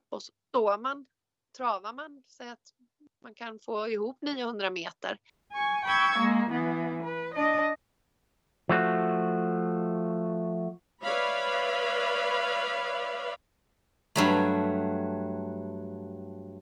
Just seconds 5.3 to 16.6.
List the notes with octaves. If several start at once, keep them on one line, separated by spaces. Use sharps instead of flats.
G#5 C#6
G5 B5 C#6 E6 G#6
G#3 A#3
E3 B3
B4
D4 D#5
F3 A3 F#4
B4 C#5 D5 E5 F5 B5
G2 F#3 A3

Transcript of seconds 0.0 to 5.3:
Och så står man, travar man, säg att man kan få ihop 900 meter.